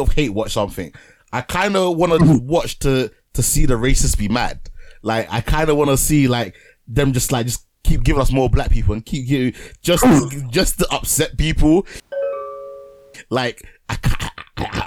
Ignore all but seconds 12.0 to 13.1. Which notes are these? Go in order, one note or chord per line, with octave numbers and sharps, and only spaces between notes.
C#5
A#4
G#4